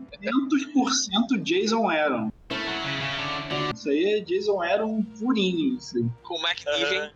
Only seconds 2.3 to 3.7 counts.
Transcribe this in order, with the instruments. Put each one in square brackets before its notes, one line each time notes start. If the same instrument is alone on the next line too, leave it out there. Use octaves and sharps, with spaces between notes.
[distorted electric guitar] A3 [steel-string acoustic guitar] C#4 E4
[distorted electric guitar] F#3
C#3
C#3
D3
[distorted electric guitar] D3 [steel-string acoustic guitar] D4 F#4